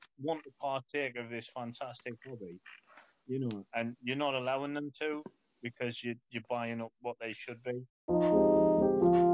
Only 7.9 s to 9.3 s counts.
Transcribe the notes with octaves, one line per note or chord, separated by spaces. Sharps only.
F3 D#4
G#3 C4 G4
F3
G#3 C4 G4
F3 F4